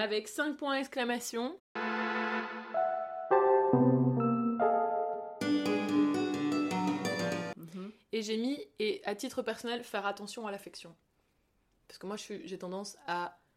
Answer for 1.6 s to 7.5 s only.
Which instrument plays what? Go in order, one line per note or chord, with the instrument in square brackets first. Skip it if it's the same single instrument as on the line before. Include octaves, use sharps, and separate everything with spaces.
[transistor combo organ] A3 F4 G#4 A4 B4 F#5
[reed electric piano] E5 F#5
F#4 G4 C5 A5
C3 B3
A#3 E6
G#4 A4 D#5 F5
[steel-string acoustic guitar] D4
G#3
D3
F#4
D3
E5
F#3
C#3
D5
F3
F3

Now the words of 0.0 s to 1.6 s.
avec 5 points d'exclamation.